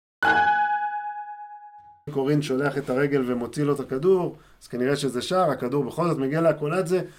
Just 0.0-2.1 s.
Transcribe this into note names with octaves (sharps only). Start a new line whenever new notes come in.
G#5 F#6